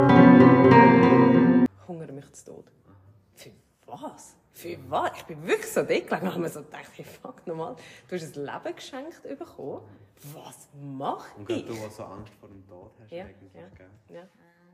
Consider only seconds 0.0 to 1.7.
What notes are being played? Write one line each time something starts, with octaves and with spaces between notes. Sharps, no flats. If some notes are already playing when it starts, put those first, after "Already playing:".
Already playing: C3 C#4
B3
F3
C3 B3
C3
A#3
F3
B3
C3
F3